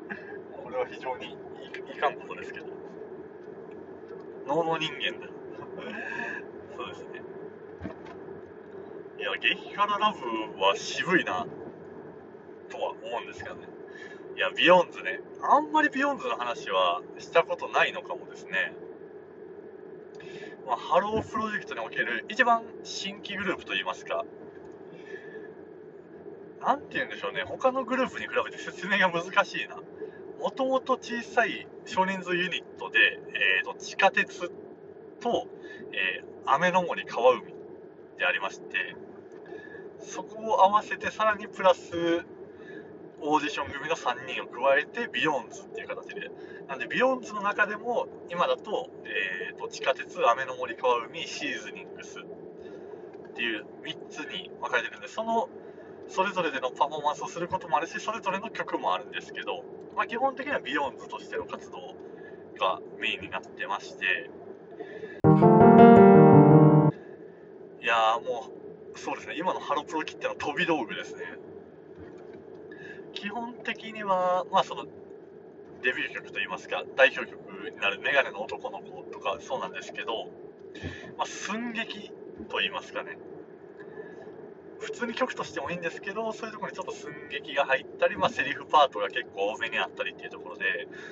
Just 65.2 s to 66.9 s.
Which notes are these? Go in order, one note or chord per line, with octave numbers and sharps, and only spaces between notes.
D#3 G3
F3 A3
G3 A#3
G3 A#3
G3 A#3
D#3
D3
D#3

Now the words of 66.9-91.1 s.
いやもう、そうですね、今のハロプロきっての飛び道具ですね。基本的には、まあその、デビュー曲といいますか、代表曲になるメガネの男の子とかそうなんですけど、まあ、寸劇と言いますかね。普通に曲としてもいいんですけど、そういうところにちょっと寸劇が入ったり、まあ、セリフパートが結構多めにあったりっていうところで、